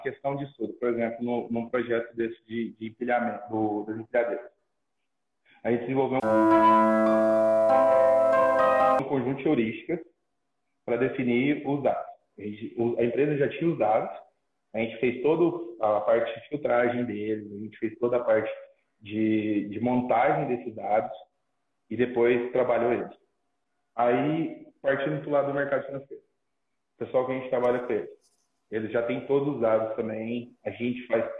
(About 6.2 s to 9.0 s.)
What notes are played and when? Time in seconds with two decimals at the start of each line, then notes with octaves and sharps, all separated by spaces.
6.22 A2
6.51 E4
7.06 D6
7.69 C4
8.32 C5
8.59 D#5
8.80 C4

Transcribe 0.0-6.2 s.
questão de estudo. Por exemplo, no, num projeto desse de, de empilhamento, do, das empilhadeiras. A gente desenvolveu